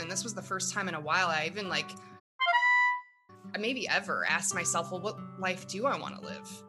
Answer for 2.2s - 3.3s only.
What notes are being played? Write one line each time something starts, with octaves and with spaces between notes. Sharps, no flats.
C6
F5
B5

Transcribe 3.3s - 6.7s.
maybe ever asked myself, well, what life do I want to live?